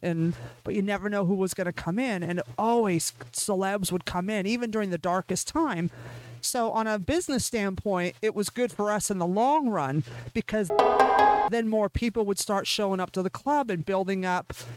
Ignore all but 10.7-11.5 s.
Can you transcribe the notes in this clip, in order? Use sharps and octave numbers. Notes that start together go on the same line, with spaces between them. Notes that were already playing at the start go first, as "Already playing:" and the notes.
Already playing: G#4 E5
B3
C4
G#4 G#5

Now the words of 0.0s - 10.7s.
and but you never know who was going to come in. And always celebs would come in, even during the darkest time. So, on a business standpoint, it was good for us in the long run because